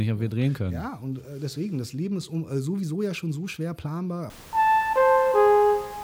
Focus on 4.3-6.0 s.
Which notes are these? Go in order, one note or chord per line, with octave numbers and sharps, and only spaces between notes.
A5
C5
G#4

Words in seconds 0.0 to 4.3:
nicht, ob wir drehen können. Ja, und äh, deswegen, das Leben ist um, äh, sowieso ja schon so schwer planbar